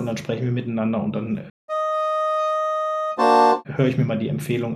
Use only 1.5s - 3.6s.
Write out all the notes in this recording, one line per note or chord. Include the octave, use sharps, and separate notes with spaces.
D#5
A#3 D4 F#4 C5 A5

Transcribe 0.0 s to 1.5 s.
und dann sprechen wir miteinander und dann